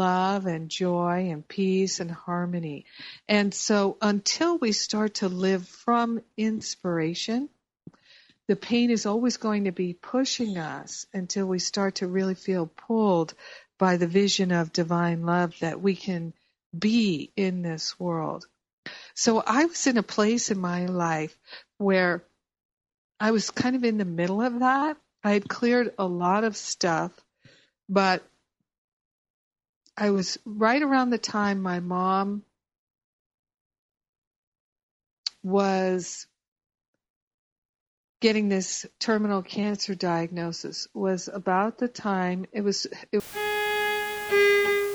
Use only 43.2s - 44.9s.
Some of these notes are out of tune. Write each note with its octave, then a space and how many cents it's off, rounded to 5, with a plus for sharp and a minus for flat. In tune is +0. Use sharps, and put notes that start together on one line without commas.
G#4 +10
G#4 -40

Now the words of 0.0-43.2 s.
love and joy and peace and harmony. And so until we start to live from inspiration, the pain is always going to be pushing us until we start to really feel pulled by the vision of divine love that we can be in this world. So I was in a place in my life where I was kind of in the middle of that. I had cleared a lot of stuff, but I was right around the time my mom was getting this terminal cancer diagnosis was about the time it was it